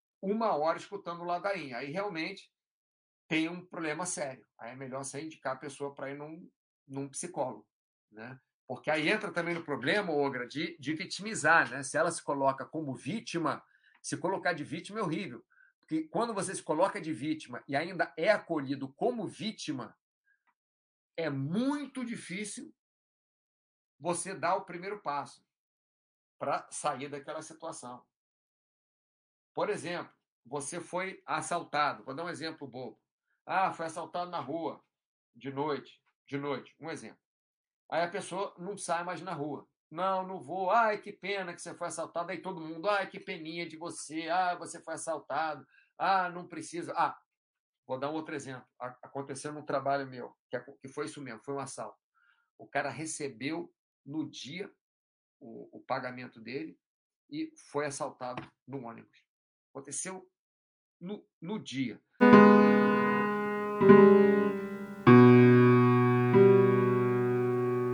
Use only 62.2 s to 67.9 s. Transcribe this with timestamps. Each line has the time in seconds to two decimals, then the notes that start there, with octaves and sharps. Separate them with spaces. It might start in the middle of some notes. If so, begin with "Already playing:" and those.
Already playing: G#3 B3
62.33 G#3
63.81 G3
63.89 G#3
63.97 G3
65.07 B2
66.33 G3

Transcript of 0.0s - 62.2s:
uma hora escutando ladainha. Aí realmente tem um problema sério. Aí é melhor você indicar a pessoa para ir num, num psicólogo. Né? Porque aí entra também no problema, Ogra, de, de vitimizar. Né? Se ela se coloca como vítima, se colocar de vítima é horrível. Porque quando você se coloca de vítima e ainda é acolhido como vítima, é muito difícil você dar o primeiro passo para sair daquela situação. Por exemplo, você foi assaltado. Vou dar um exemplo bobo. Ah, foi assaltado na rua de noite, de noite, um exemplo. Aí a pessoa não sai mais na rua. Não, não vou. Ai, que pena que você foi assaltado. Aí todo mundo, ai, que peninha de você. Ah, você foi assaltado. Ah, não precisa. Ah, vou dar um outro exemplo. Aconteceu num trabalho meu, que foi isso mesmo, foi um assalto. O cara recebeu no dia o, o pagamento dele e foi assaltado no ônibus. Aconteceu no, no dia.